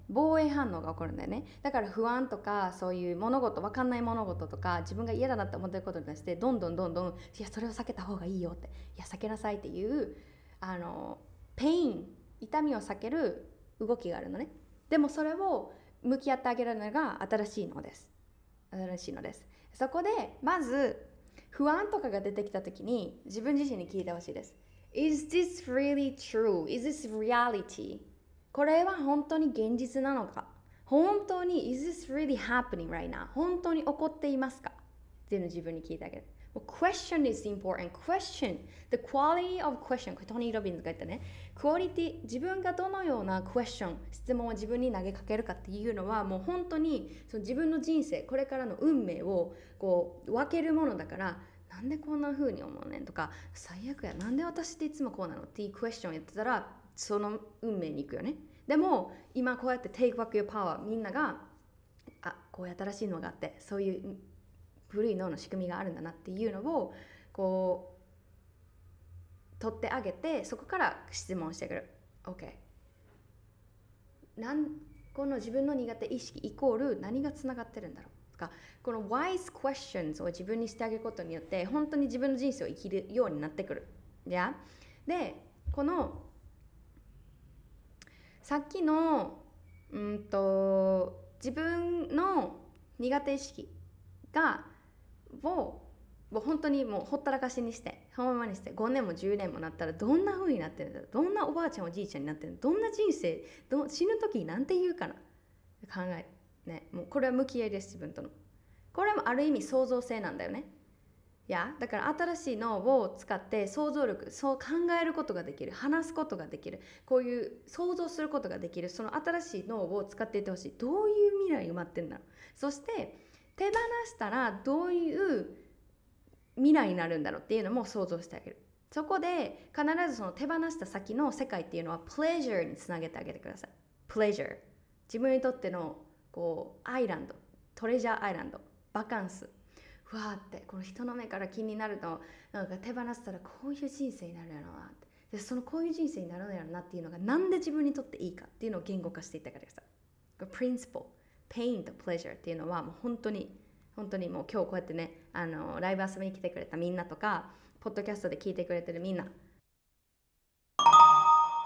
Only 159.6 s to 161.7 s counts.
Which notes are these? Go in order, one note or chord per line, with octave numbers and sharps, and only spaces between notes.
D6
A#5
D#6
A#5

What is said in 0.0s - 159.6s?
防衛反応が起こるんだよね。だから不安とかそういう物事分かんない物事とか自分が嫌だなって思ってることに対してどんどんどんどんいやそれを避けた方がいいよって。いや避けなさいっていうあの pain 痛みを避ける 動きがあるのね。でもそれを向き合ってあげるのが新しい脳です。新しい脳です。そこでまず不安とかが出てきた時に自分自身に聞いてほしいです Is this really true? Is this reality? これは本当に現実なのか？本当に Is this really happening right now? 本当に起こっていますか？っていうのを自分に聞いてあげる question is important. Question. The quality of question. これトニー・ロビンズが言ったね。クオリティ。自分がどのような question、質問を自分に投げかけるかっていうのはもう本当にその自分の人生、これからの運命をこう分けるものだから、なんでこんな風に思うねんとか、最悪や。なんで私っていつもこうなのっていうクエスチョンやってたら、その運命に行くよね。でも、今こうやって take back your power みんなが、あ、こういう新しいのがあって、そういう古い脳の仕組みがあるんだなっていうのをこう取ってあげてそこから質問してくる。OK なんこの自分の苦手意識イコール何がつながってるんだろう。とか この wise questions を自分にしてあげることによって本当に自分の人生を生きるようになってくる。や？でこのさっきのうんと自分の苦手意識がを もう本当にもうほったらかしにしてそのままにして5年も10年もなったらどんな風になってるんだどんなおばあちゃんおじいちゃんになってるどんな人生ど死ぬ時なんて言うかな 考えねもうこれは向き合いです自分との。これもある意味創造性なんだよね。いやだから新しい脳を使って想像力そう考えることができる話すことができるこういう想像することができるその新しい脳を使っていってほしい。どういう未来埋まってんだろう。そして手放したらどういう未来になるんだろうっていうのも想像してあげる。そこで必ずその手放した先の世界っていうのはプレジャーにつなげてあげてください。プレジャー自分にとってのこうアイランド。トレジャーアイランドバカンス。ふわーってこの人の目から気になるとなんか手放したらこういう人生になるやろなって。でそのこういう人生になるやろなっていうのがなんで自分にとっていいかっていうのを言語化していったからさ principle pain と pleasure っていうのはもう本当に 本当にもう今日こうやってねあのライブ遊びに来てくれたみんなとかポッドキャストで聞いてくれてるみんな